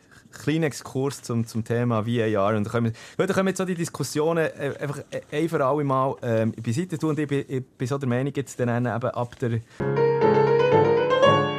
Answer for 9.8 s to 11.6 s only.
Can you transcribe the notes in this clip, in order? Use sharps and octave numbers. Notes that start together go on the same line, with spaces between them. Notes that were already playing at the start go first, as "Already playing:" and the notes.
Already playing: C#3 F3 G#3
A#4
C#3 F3 G#3 A4
A4
A#4
B4
D3 F3 G#3 A4
A#4
B4
C5
D3 F3 G#3 C#5